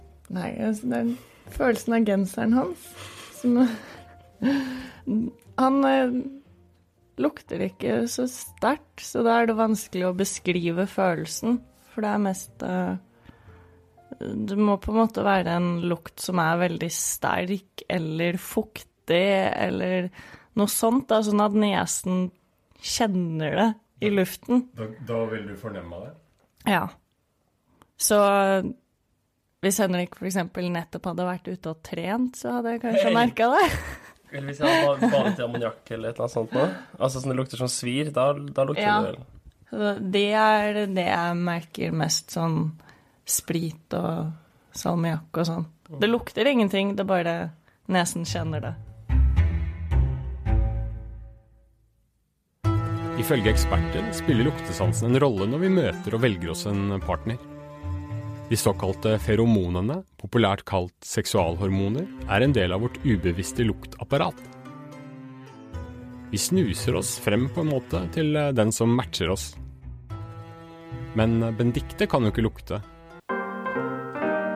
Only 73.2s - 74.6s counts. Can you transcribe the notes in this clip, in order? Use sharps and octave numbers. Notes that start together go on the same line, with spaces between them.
G3 A#3 C5
C5
C3 A#4
D4
G3 A#3 D#4